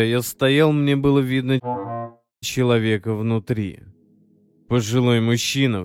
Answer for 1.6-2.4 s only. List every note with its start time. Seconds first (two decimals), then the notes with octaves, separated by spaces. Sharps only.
1.63 B2
1.73 G2
1.83 A#2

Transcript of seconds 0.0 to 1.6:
я стоял, мне было видно